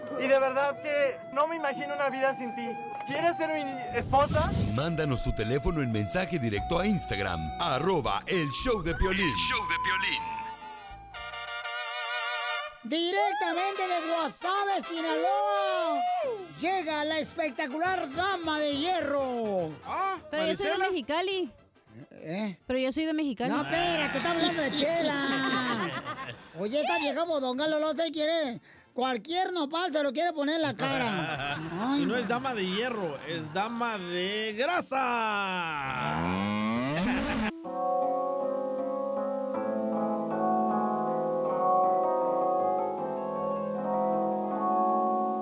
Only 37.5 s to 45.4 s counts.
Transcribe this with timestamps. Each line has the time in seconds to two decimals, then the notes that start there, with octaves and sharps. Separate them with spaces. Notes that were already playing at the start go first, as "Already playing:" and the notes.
Already playing: E4
37.64 F#3 C4
38.02 C#3
38.40 G#3 C4
38.78 C#3
39.16 G#3 C4
39.54 A2 E4
39.92 E3 G#3
40.30 A2 F#4
40.69 E3 G#3
41.07 C3
41.45 D#3 F#3
41.83 C3 E4
42.03 D#4
42.21 D#3 F#3 E4
42.41 G#4
42.59 G#2 G#4
42.78 A4
42.97 E3 C4 C5
43.17 C#5
43.36 G#2 C#5
43.50 C#5
43.56 C5
43.74 E3 C4 F#4
43.84 D#4
43.93 E4
44.13 D#3 D#4
44.32 E4
44.44 G#4
44.51 A3 C#4 F#4
44.70 G#4
44.89 D#3